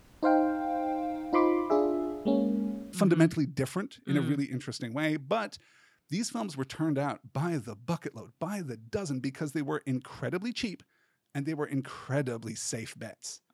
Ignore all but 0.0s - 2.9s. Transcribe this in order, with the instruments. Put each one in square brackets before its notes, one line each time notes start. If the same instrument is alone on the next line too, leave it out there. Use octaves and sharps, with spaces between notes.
[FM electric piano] D#4 C5 F5 G5
D#4 F4 C5 B5 C6 D6
D4 F4 G#4 E5
G#3 A#3 C#4